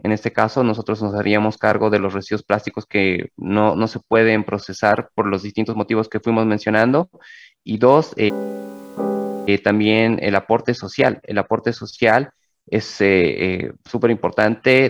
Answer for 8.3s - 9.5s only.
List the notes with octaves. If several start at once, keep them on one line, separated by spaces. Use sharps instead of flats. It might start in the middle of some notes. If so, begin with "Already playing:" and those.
Already playing: G#3 C#4 G4 B4
G#3 C#4 G4 B4